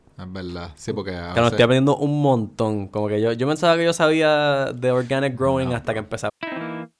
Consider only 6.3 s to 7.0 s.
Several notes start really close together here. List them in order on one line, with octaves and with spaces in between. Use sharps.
E4 D#4 C4 E3 A#3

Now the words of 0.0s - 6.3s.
Es verdad. Sí, porque Claro, veces- estoy aprendiendo un montón. Como que yo, yo pensaba que yo sabía de organic growing hasta que empecé a